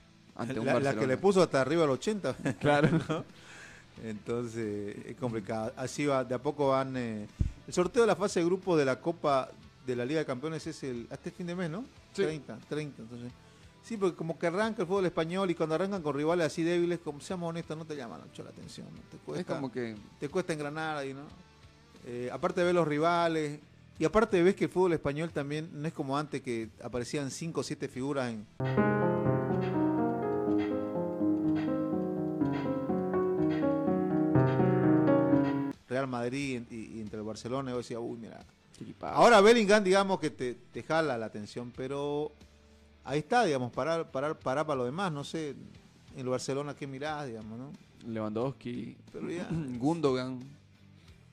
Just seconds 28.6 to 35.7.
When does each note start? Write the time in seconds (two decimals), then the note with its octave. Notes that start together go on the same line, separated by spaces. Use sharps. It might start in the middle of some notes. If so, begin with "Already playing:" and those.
Already playing: C3
28.77 G#3
29.02 F3
29.25 C3
29.50 F#3
29.74 D#4
29.98 A#3
30.22 G#4
30.47 G#2
30.71 C4
30.95 F3
31.20 G#2
31.44 D#3
31.68 C4
31.93 F#3
32.16 D#3
32.41 C#3
32.65 C4
32.89 F#3
33.13 F#4
33.38 D#3
33.62 C#4
33.87 F#3
34.10 D#3
34.35 C3
34.59 F#3
34.83 D#3
35.07 C#4
35.32 C#3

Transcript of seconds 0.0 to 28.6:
Ante un La, la que le puso hasta arriba al 80. Claro. ¿no? Entonces es complicado. Así va, de a poco van. eh, el sorteo de la fase de grupo de la Copa de la Liga de Campeones es el hasta este fin de mes, ¿no? Sí. 30, 30. Entonces, sí, porque como que arranca el fútbol español y cuando arrancan con rivales así débiles, como seamos honestos, no te llaman mucho la atención. ¿no? Te Es como que... te cuesta engranar ahí, ¿no? Eh, aparte de ver los rivales. Y aparte ves que el fútbol español también no es como antes que aparecían 5 o 7 figuras en